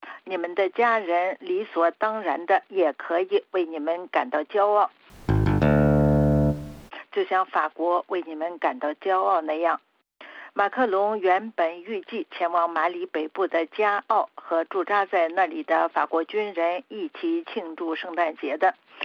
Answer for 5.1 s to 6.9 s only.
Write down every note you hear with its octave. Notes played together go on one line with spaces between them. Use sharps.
G#1
G1
D2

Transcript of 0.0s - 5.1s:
你们的家人理所当然的也可以为你们感到骄傲，